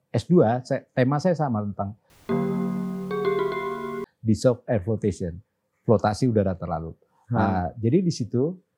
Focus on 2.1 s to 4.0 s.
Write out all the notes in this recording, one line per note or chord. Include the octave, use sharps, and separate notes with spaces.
D3 F#3 A#3 G4
G#4
G4
F#4
G4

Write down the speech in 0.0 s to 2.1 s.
S2 saya, tema saya sama tentang